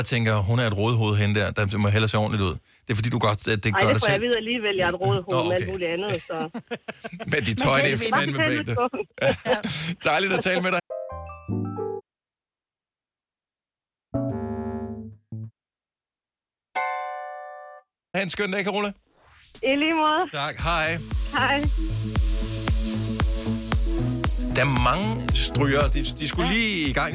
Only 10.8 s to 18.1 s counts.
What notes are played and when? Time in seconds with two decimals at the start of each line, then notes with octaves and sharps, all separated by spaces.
10.90 C5 D#5 E5
11.09 E2 D5 G5 C6
11.26 D6 E7
11.48 G#2 F#3 A#3 D4 F#4
11.65 G5 E6
11.76 G4 A4 A#4 G#5
14.14 B2 A3 C#4 E5
14.30 D#2 G#2 A3
15.32 A2
16.75 C5 D5 F#5 A5